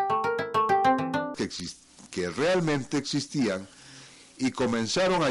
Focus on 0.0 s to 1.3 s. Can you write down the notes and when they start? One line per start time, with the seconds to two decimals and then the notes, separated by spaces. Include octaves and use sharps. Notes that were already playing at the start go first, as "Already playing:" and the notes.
Already playing: G4
0.10 A3
0.24 A#4
0.39 E4
0.54 A3
0.69 G4
0.84 C4
0.98 E3
1.14 D4